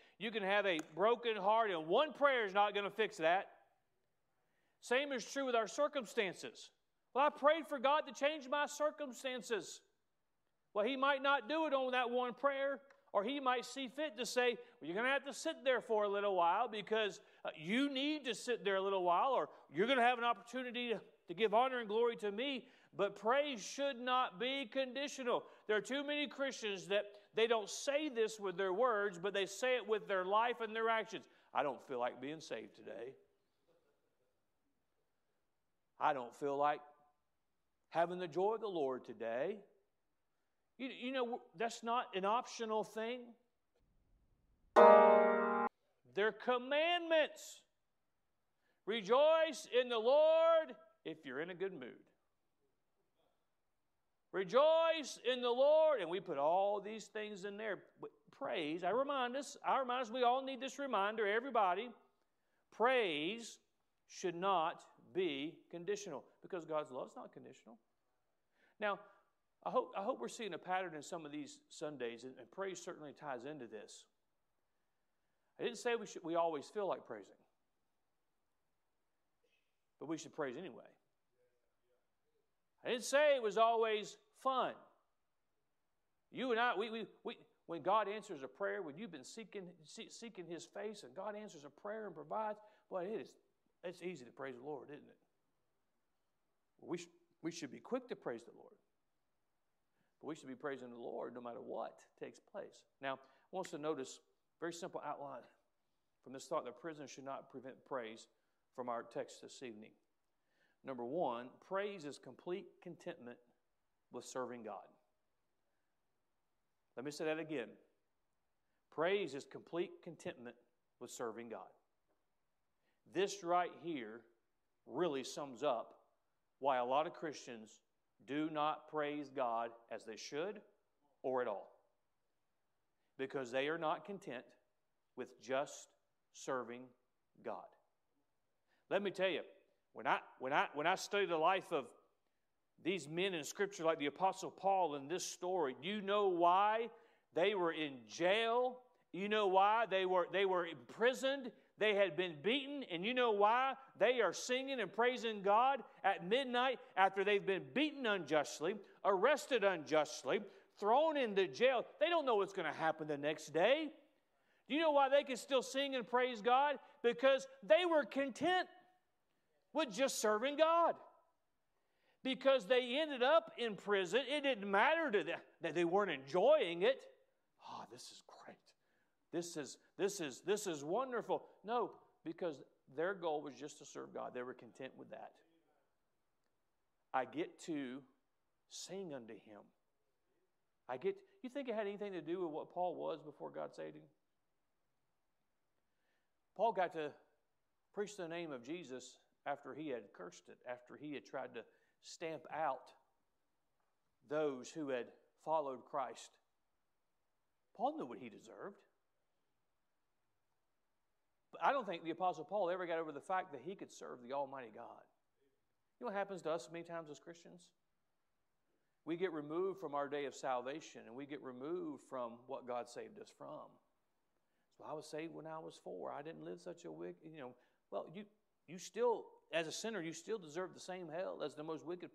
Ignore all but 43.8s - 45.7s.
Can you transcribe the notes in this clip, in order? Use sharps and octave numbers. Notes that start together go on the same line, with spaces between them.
G3 G#3 A#3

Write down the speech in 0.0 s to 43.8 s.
you can have a broken heart, and one prayer is not going to fix that. Same is true with our circumstances. Well, I prayed for God to change my circumstances. Well, He might not do it on that one prayer, or He might see fit to say, Well, you're going to have to sit there for a little while because uh, you need to sit there a little while, or you're going to have an opportunity to, to give honor and glory to me. But praise should not be conditional. There are too many Christians that they don't say this with their words, but they say it with their life and their actions. I don't feel like being saved today. I don't feel like having the joy of the Lord today. You, you know, that's not an optional thing,